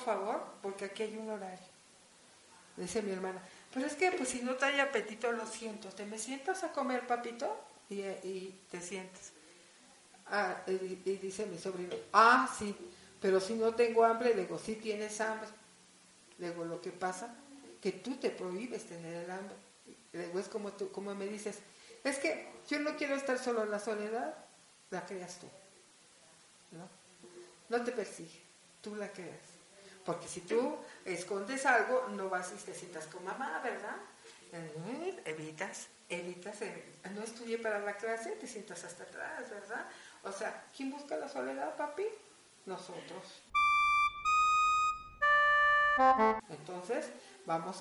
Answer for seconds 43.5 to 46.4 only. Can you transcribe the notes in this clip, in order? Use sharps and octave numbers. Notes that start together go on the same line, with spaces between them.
D6
D#6
D5
C4
A3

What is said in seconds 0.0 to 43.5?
favor, porque aquí hay un horario. Dice mi hermana, pero es que pues si no hay apetito, lo siento, te me sientas a comer, papito, y, te sientas. Ah, y, dice mi sobrino, ah, sí, pero si no tengo hambre, le digo, sí tienes hambre. Le digo, lo que pasa, que tú te prohíbes tener el hambre. Le digo, es como tú, como me dices, es que yo no quiero estar solo en la soledad, la creas tú. ¿No? No te persigue tú la creas. Porque si tú escondes algo, no vas y te sientas con mamá, ¿verdad? Evitas, evitas, eh, no estudié para la clase, te sientas hasta atrás, ¿verdad? O sea, ¿quién busca la soledad, papi? Nosotros.